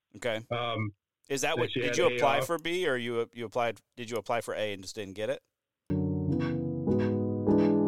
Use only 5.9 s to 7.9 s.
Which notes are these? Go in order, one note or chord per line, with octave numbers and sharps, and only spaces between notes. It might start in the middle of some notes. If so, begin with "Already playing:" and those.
Already playing: F#2 D3 F#3
C#3 E3 B3
G#2 G#3 B3 F#4 B4
E3 G#3 D4 G#4 B4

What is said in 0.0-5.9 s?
Okay. Um, Is that what? Did you apply for B, or you you applied? Did you apply for A and just didn't get it?